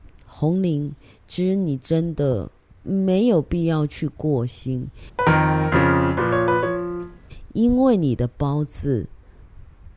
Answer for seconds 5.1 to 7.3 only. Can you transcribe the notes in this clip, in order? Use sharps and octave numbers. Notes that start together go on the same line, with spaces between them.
B4
F2 D#3 A#4
F2 C#3 F3
A#2 F3 B4
C#5
B4
F3 C#5